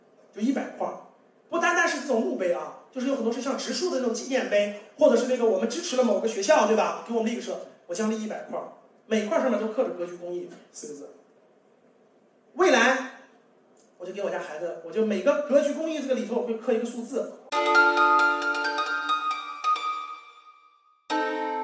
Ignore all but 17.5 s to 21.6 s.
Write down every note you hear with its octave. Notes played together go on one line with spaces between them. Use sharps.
D4 F4 A4 D#6
D#6
F6
D#6
F6
F6
F6
G6
D#6
F6
D#6
D6
D#6
D6
C4 D#4 A4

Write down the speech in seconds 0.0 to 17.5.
就一百块，不单单是这种墓碑啊。就是有很多是像植树的那种纪念碑，或者是那个我们支持了某个学校，对吧？给我们立个社，我将立一百块，每块上面都刻着“格局公益”四个字。未来，我就给我家孩子，我就每个“格局公益”这个里头会刻一个数字，